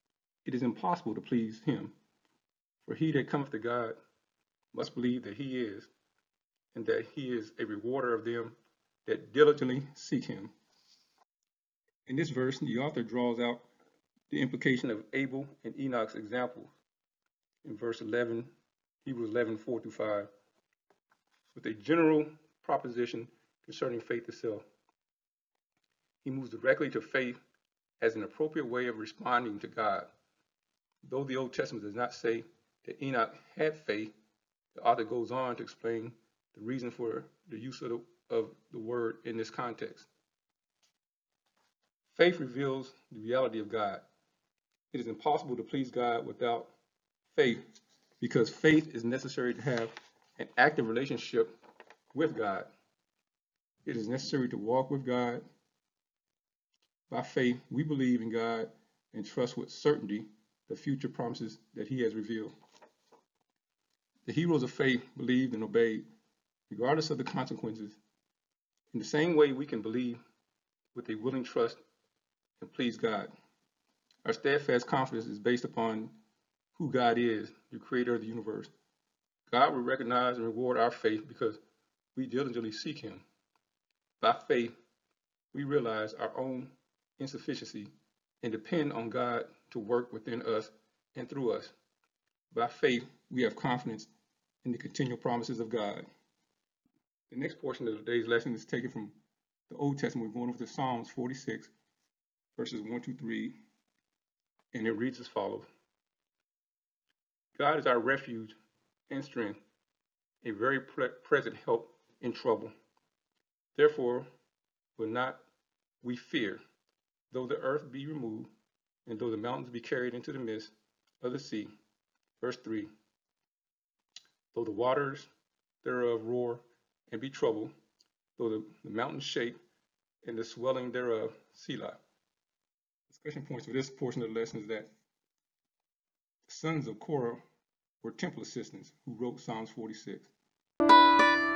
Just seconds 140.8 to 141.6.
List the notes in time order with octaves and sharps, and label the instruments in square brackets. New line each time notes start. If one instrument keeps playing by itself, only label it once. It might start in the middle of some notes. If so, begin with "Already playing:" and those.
Already playing: [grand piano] D4 E4
[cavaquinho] B4
D5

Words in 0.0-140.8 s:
it is impossible to please Him. For he that cometh to God must believe that He is, and that He is a rewarder of them that diligently seek Him. In this verse, the author draws out the implication of Abel and Enoch's example in verse 11, Hebrews 11, 4 through 5, with a general proposition concerning faith itself. He moves directly to faith as an appropriate way of responding to God. Though the Old Testament does not say that Enoch had faith, the author goes on to explain the reason for the use of the, of the word in this context. Faith reveals the reality of God. It is impossible to please God without faith because faith is necessary to have an active relationship with God. It is necessary to walk with God. By faith, we believe in God and trust with certainty the future promises that He has revealed. The heroes of faith believed and obeyed, regardless of the consequences. In the same way, we can believe with a willing trust and please God. Our steadfast confidence is based upon who God is, the creator of the universe. God will recognize and reward our faith because we diligently seek Him. By faith, we realize our own insufficiency and depend on God to work within us and through us. By faith, we have confidence in the continual promises of God. The next portion of today's lesson is taken from the Old Testament. We're going over to Psalms 46, verses 1 to 3, and it reads as follows God is our refuge and strength, a very present help in trouble. Therefore, will not we fear, though the earth be removed, and though the mountains be carried into the midst of the sea. Verse 3 Though the waters thereof roar and be troubled, though the, the mountains shake and the swelling thereof, Selah. Discussion points for this portion of the lesson is that the sons of Korah were temple assistants who wrote Psalms 46.